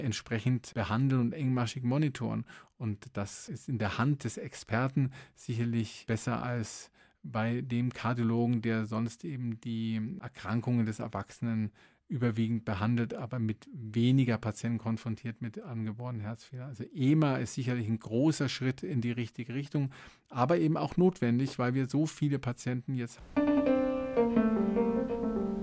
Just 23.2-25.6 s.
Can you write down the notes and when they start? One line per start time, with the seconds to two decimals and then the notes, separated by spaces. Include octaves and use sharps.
23.36 D4
23.47 D4
23.57 D4
23.66 C4
24.17 A#3
24.36 A3
24.56 G3
24.76 A#3
24.96 C4
25.10 A#3
25.23 A3
25.36 G3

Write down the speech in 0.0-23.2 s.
entsprechend behandeln und engmaschig monitoren. Und das ist in der Hand des Experten sicherlich besser als bei dem Kardiologen, der sonst eben die Erkrankungen des Erwachsenen überwiegend behandelt, aber mit weniger Patienten konfrontiert mit angeborenen Herzfehlern. Also EMA ist sicherlich ein großer Schritt in die richtige Richtung, aber eben auch notwendig, weil wir so viele Patienten jetzt